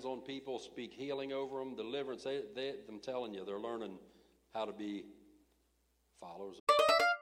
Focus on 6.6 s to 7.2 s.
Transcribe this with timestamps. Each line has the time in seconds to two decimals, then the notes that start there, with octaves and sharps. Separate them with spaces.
6.69 D5
6.79 D#5
6.89 E5
7.00 F5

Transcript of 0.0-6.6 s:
on people, speak healing over them, deliverance. They, they, I'm telling you, they're learning how to be followers